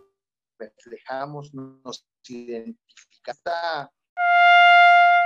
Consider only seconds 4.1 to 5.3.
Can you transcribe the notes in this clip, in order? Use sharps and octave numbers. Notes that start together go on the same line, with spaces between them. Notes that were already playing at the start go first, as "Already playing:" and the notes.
F5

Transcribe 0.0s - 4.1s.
reflejamos, nos identificamos